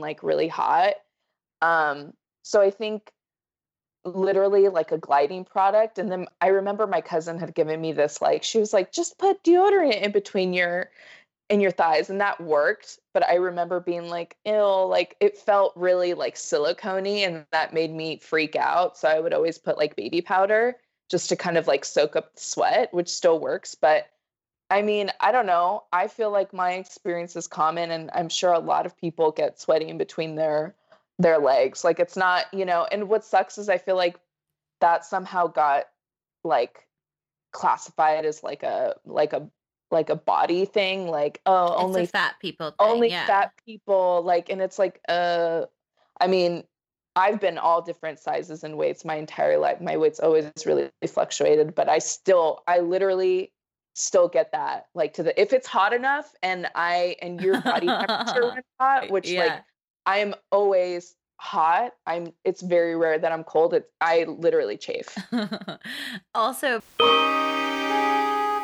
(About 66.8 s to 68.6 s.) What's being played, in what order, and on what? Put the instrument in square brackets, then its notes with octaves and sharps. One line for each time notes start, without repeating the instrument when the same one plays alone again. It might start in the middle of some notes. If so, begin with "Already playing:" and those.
[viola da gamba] C#4 D#4 G4 [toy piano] A#4 A#5 C#6 [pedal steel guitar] D#5
[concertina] G#4